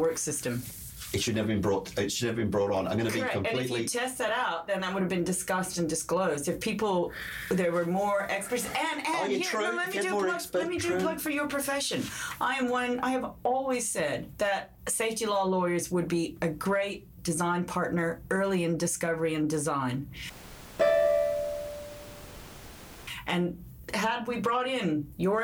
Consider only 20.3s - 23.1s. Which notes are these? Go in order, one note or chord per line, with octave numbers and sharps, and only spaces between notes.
D5 E5